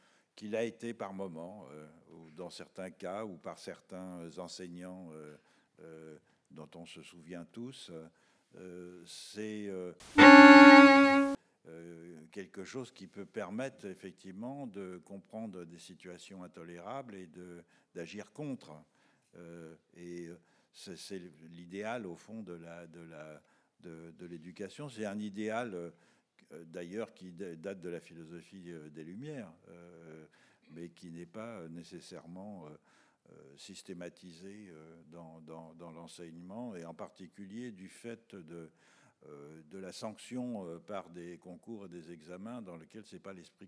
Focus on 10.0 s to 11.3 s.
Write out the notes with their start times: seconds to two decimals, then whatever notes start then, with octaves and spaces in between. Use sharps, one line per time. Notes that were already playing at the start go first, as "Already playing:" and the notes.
10.18 C#4 D4